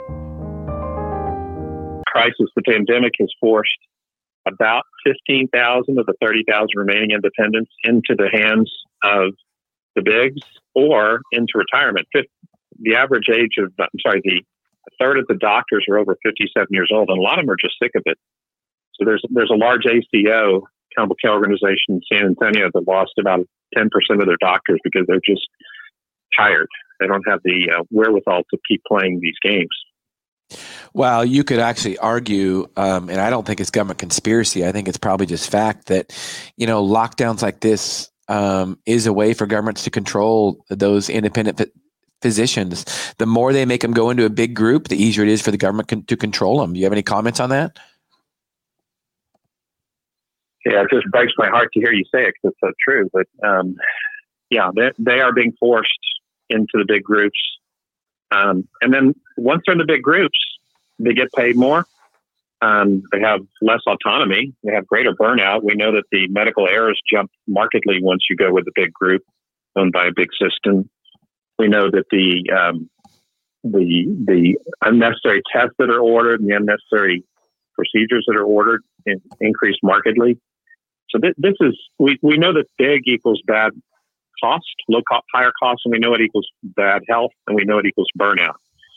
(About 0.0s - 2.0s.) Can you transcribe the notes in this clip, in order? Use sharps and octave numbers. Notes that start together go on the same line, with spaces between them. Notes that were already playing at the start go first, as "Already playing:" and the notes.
Already playing: C5 C6
D#2
D#3 G#3
D#2 D5 D6
C5 C6
D#3 G#3 G#4 G#5
G4 G5
F2 G4 G5
D#3 A#3